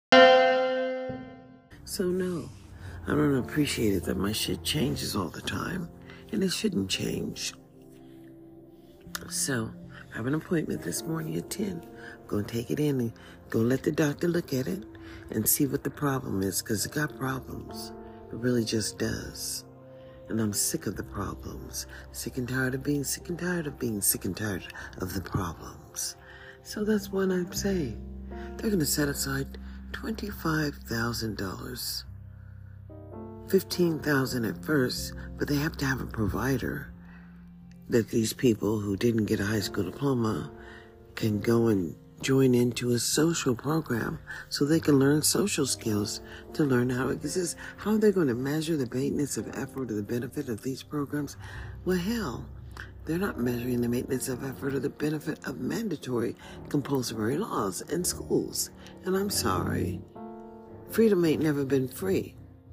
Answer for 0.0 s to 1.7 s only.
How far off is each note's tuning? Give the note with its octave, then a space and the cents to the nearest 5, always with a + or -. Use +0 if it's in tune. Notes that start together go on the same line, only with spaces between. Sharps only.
C4 -25 F5 -20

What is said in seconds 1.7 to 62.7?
So no, I don't appreciate it that my shit changes all the time and it shouldn't change. So, I have an appointment this morning at 10. I'm going to take it in and go let the doctor look at it and see what the problem is because it got problems. It really just does. And I'm sick of the problems. Sick and tired of being sick and tired of being sick and tired of the problems. So that's what I'm saying. They're going to set aside $25,000 15,000 at first, but they have to have a provider that these people who didn't get a high school diploma can go and join into a social program so they can learn social skills to learn how it exists. How are they going to measure the maintenance of effort or the benefit of these programs? Well, hell, they're not measuring the maintenance of effort or the benefit of mandatory compulsory laws in schools. And I'm sorry. Freedom ain't never been free